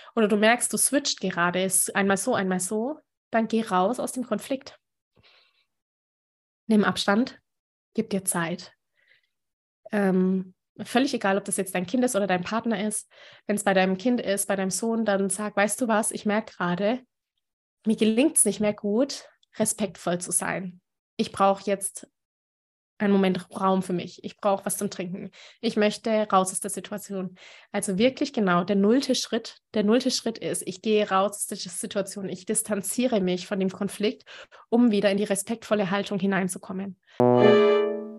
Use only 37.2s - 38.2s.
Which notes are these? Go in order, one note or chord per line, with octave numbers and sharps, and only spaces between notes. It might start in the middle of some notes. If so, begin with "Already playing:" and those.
Already playing: B2
A3 E4 G#4 D5